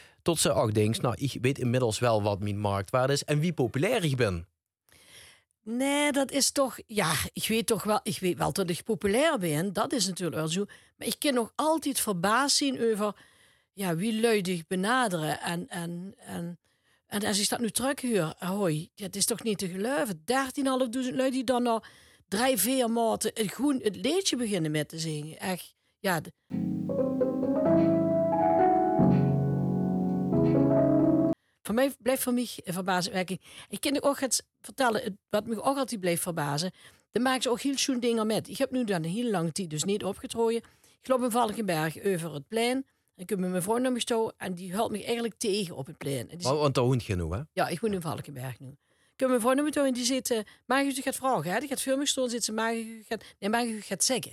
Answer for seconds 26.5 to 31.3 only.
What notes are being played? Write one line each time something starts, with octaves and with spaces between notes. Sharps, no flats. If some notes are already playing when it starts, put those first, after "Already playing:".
Already playing: G#2 D#3 F#3 A3 C4
C#5
C4 C5
C4 C5
C#4 C#5
D#5
G#2 D#3 F#3 C#4 E4 E5
G#5
F#5
E5
F#4 F#5
F#1 E2 C#3 F#3 C#4
E2 C#3 G#3 E4 E5
C#4 C#5
E5
D#4 D#5
E4 E5